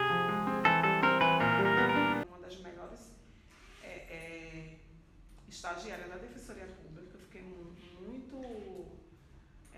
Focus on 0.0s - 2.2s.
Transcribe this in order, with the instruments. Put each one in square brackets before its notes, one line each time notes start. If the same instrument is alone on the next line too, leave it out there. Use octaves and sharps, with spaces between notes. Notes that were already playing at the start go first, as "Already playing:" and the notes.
Already playing: [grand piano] C3 [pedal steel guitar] G#4
[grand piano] F3
G#3
C4
[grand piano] E3 [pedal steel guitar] A4
[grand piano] G3 [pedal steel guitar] A4
[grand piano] C4 [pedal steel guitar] A#4
[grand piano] E3 [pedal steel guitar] B4
[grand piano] A#2 [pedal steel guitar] A#4
[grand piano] G3
[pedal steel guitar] A#4
[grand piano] B3
[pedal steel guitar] A#4
[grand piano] D4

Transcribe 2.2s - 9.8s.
uma das melhores é, é, estagiárias da Defensoria Pública. Eu fiquei muito é,